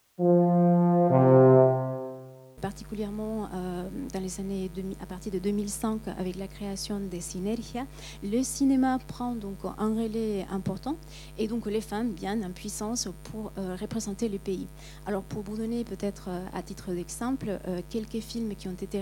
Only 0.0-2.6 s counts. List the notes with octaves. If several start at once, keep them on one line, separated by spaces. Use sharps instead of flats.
F3
C3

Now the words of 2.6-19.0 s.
particulièrement euh, dans les années à partir de 2005 avec la création des Synergia, le cinéma prend donc un relais important et donc les femmes viennent en puissance pour euh, représenter le pays. Alors pour vous donner peut-être euh, à titre d'exemple euh, quelques films qui ont été